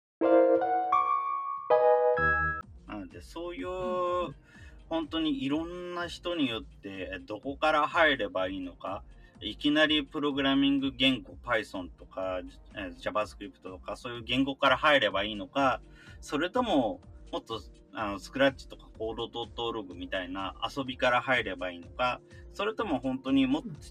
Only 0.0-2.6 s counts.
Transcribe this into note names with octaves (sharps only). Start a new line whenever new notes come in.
E4 A#4 C5 D5 F5
F#5
C#6 D6
B4 D#5 G#5
D#2 E6 G#6